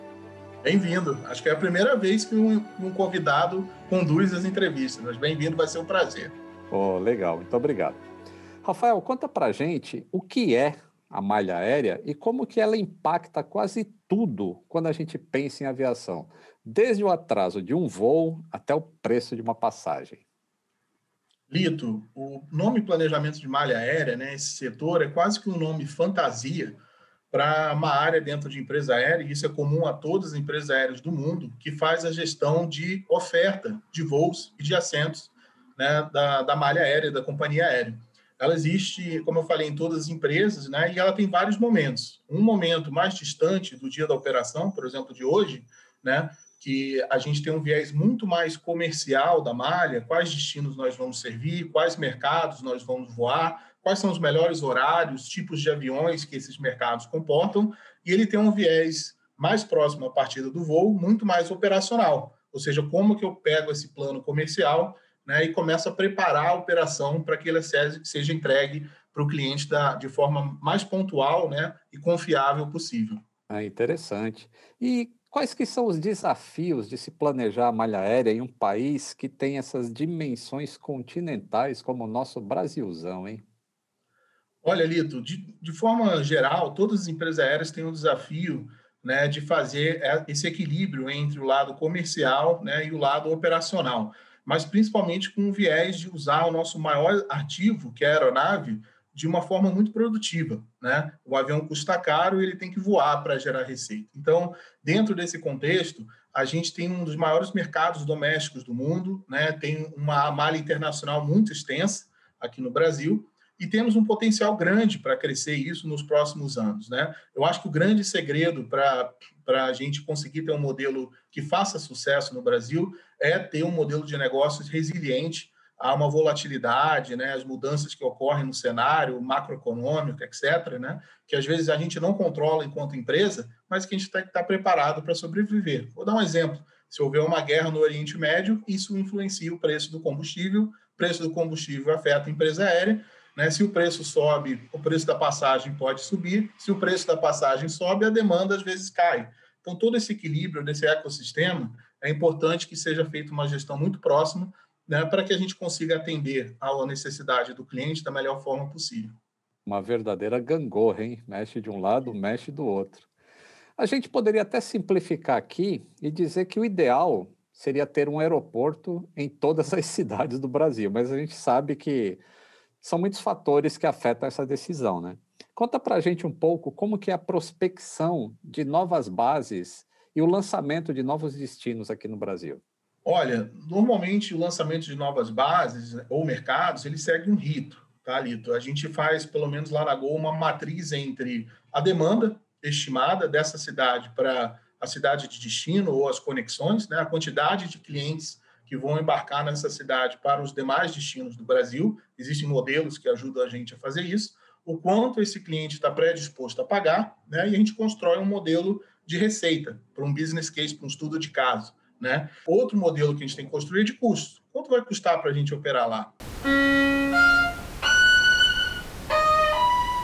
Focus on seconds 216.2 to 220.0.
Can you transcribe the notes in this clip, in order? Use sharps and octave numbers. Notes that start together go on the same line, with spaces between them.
C#4
F5
F#6
D#5
B5